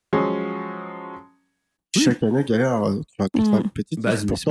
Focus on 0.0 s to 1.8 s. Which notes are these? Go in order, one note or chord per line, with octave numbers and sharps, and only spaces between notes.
F3 F#3 G#3 C#4